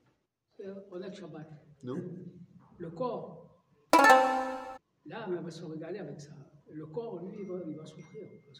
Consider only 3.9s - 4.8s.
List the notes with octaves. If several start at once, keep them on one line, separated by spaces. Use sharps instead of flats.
E4
C#4
A4
C4